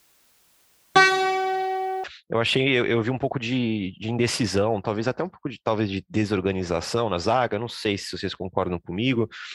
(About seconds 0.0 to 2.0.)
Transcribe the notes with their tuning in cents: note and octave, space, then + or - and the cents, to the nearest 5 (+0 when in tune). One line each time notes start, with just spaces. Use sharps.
F#4 +40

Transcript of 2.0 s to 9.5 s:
Eu achei, eu, eu vi um pouco de, de, indecisão, talvez até um pouco de talvez de desorganização na zaga. Não sei se vocês concordam comigo.